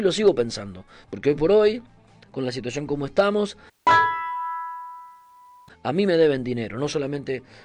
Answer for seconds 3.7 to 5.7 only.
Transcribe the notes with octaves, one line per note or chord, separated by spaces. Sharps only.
B5 E6 G#6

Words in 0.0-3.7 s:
y lo sigo pensando. Porque hoy por hoy, con la situación como estamos,